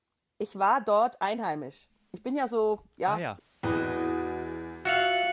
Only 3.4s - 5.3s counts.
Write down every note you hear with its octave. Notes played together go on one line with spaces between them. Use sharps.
E2 F#4 B4 D#5
F4 F#4 E5 F5 F#6 C#7 F#7